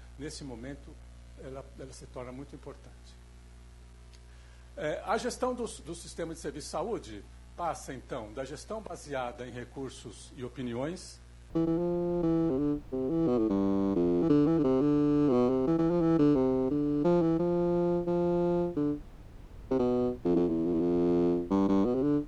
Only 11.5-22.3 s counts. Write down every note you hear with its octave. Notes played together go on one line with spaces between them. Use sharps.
E3
E3
F3
E3
C3
D3
C3
E3
B2
A2
G2
F2
E3
D3
E3
D3
C3
D3
C3
B2
C3
E3
E3
F3
E3
D3
C3
D3
F3
E3
F3
F3
D3
C3
B2
F2
E2
F2
E2
F2
E2
F2
G2
G2
B2
C3
D3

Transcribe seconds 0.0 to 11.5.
nesse momento, ela, ela se torna muito importante. É, a gestão do, do sistema de serviço de saúde passa, então, da gestão baseada em recursos e opiniões,